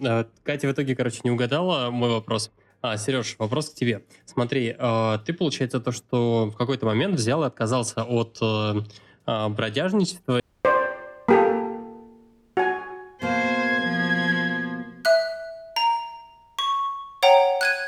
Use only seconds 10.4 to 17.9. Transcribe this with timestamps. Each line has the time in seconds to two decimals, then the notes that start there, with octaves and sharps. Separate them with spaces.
10.65 C5 D5
11.28 A#3 G4 A4
12.57 F#4 G#5
13.22 B2 A#3 C5 G#6
13.83 F3
15.05 E5 F#6
15.76 A#5
16.59 C#6
17.23 C#5 F#5 G5 A#5
17.61 F#6 G#6 D#7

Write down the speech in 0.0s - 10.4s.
а, Катя в итоге, короче, не угадала мой вопрос. А, Сереж, вопрос к тебе. Смотри, а, ты, получается, то, что в какой-то момент взял и отказался от э, а, бродяжничества